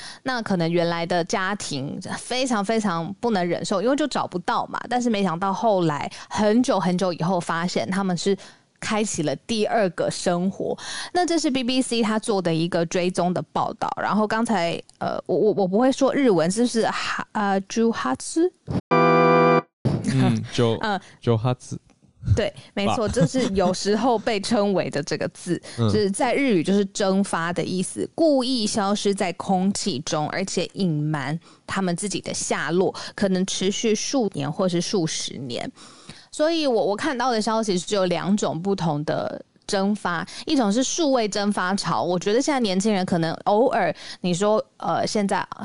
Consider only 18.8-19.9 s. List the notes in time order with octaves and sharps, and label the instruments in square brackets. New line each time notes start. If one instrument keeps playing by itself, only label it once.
[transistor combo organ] E3 B3 F4 G4 B4 D6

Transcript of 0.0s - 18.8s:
那可能原来的家庭非常非常不能忍受，因为就找不到嘛。但是没想到后来很久很久以后，发现他们是。开启了第二个生活，那这是 BBC 他做的一个追踪的报道。然后刚才呃，我我我不会说日文，是不是哈啊朱哈兹？